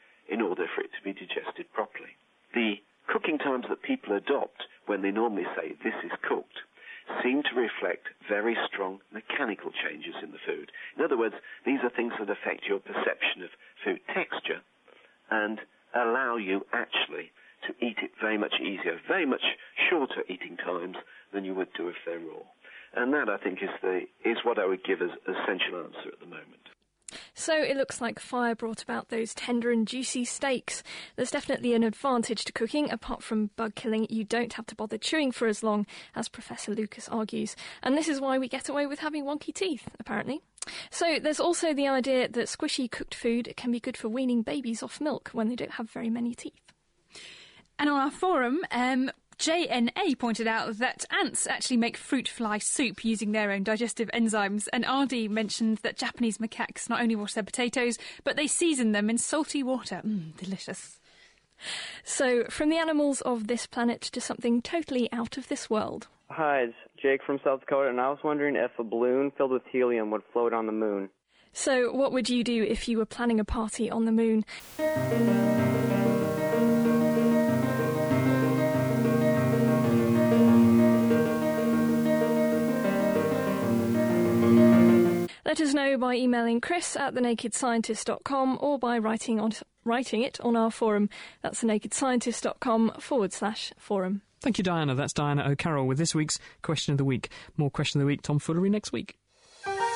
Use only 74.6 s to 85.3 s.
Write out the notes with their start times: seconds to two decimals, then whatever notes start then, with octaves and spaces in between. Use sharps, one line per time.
74.79 D#4
74.96 C3
75.11 A#3
75.27 G3
75.43 D#4
75.58 C3
75.74 A#3
75.90 G3
76.05 D#3
76.21 D#3
76.37 D#4
76.52 A#3
76.68 D#3
76.85 D#3
77.01 D#4
77.16 A#3
77.31 D#4
77.48 C3
77.63 C4
77.79 D#3
77.95 D#4
78.11 C3
78.26 C4
78.42 D#3
78.57 D#4
78.74 C3
78.90 A#3
79.05 D#3
79.21 D#4
79.36 C3
79.52 A#3
79.68 D#3
79.84 A#2
79.99 A#2
80.15 D#4
80.31 A#3
80.48 A#2
80.63 A#2
80.79 D#4
80.94 A#3
81.10 D#3
81.26 D#3
81.42 D#4
81.57 A#3
81.73 D#3
81.88 D#3
82.05 D#4
82.21 A#3
82.36 D#4
82.52 D#3
82.68 C4
82.84 G3
83.00 D#4
83.15 D#3
83.31 C4
83.47 G3
83.62 A#2
83.79 A#2
83.94 D#4
84.09 F3
84.25 A#2
84.42 A#2
84.57 D#4
84.72 F3
84.89 F3
85.05 F3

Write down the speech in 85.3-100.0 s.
Let us know by emailing chris at thenakedscientist.com or by writing, on, writing it on our forum. That's thenakedscientist.com forward slash forum. Thank you, Diana. That's Diana O'Carroll with this week's Question of the Week. More Question of the Week, Tom Foolery next week.